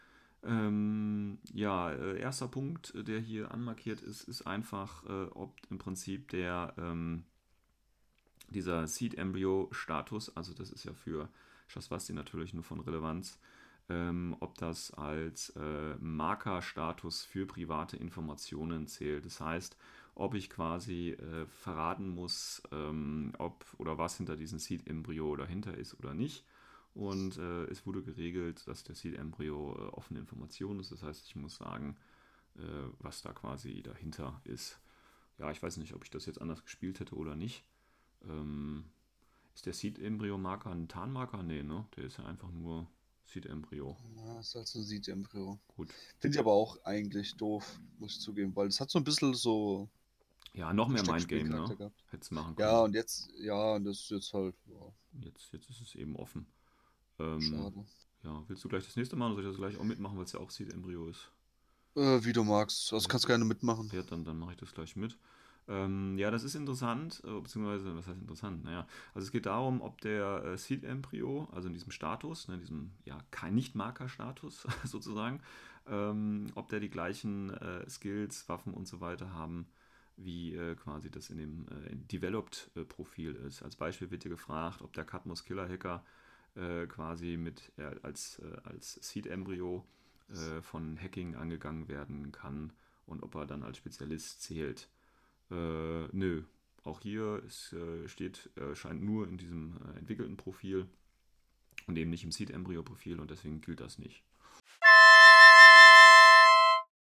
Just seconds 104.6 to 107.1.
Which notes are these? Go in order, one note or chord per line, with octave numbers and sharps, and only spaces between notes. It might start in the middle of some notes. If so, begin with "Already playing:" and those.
E5 C6 A6